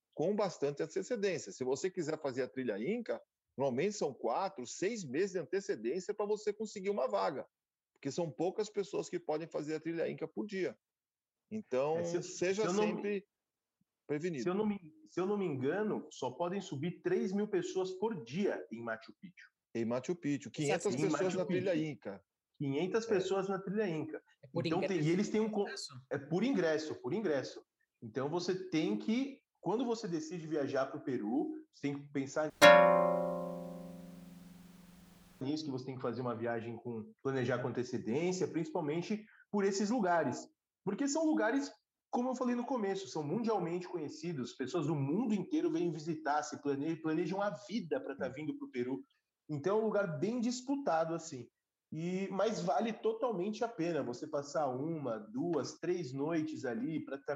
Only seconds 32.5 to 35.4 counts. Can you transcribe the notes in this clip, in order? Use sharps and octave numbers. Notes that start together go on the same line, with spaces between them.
F3 G3 C4 F4 F#4 C#5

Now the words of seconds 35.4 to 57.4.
nisso, que você tem que fazer uma viagem com planejar com antecedência, principalmente por esses lugares, porque são lugares como eu falei no começo, são mundialmente conhecidos, pessoas do mundo inteiro vêm visitar, se planejam, planejam a vida para estar tá vindo para o Peru. Então é um lugar bem disputado assim. E mas vale totalmente a pena você passar uma, duas, três noites ali para estar